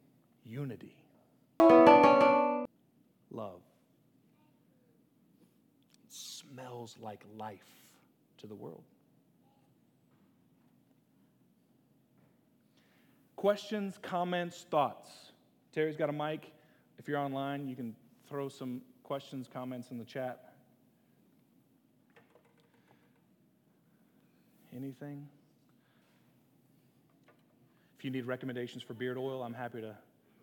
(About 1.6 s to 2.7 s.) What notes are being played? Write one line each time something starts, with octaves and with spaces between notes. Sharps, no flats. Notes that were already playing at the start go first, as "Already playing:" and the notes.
Already playing: C#4 E4
B3
D4
C#4
D4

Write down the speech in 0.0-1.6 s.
unity,